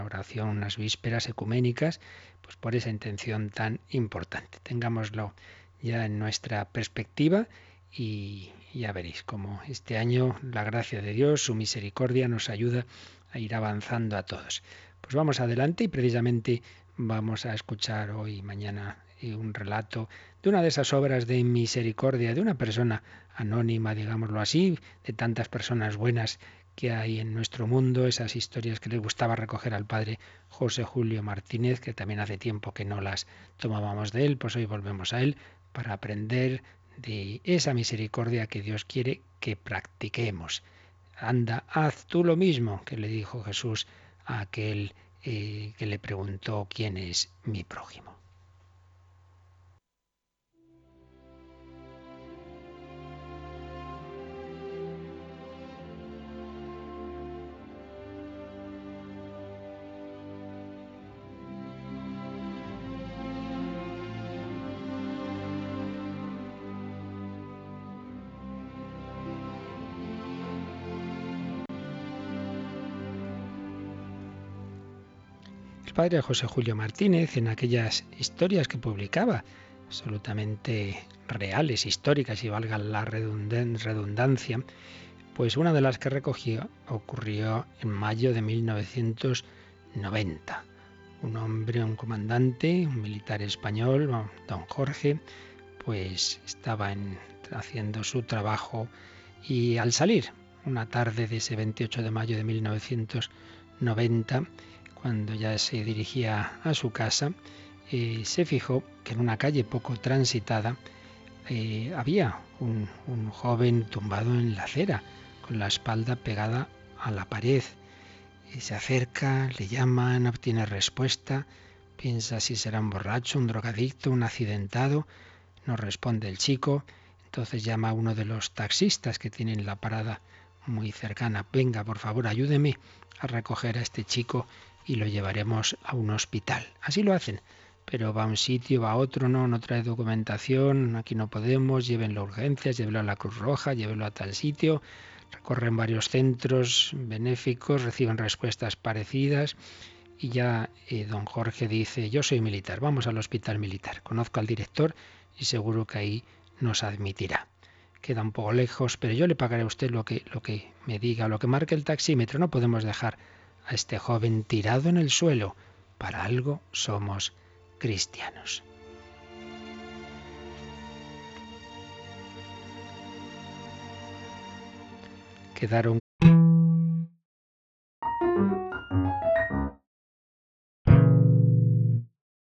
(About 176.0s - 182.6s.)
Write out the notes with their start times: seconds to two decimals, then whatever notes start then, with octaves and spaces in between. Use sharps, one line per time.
176.22 E3
178.02 A#5
178.21 F4
178.36 G3
178.49 F#4
178.72 F6
178.91 F#2
179.05 G#5
179.22 E5
179.36 A#6
179.50 C#2
180.87 A#2 C#3 E3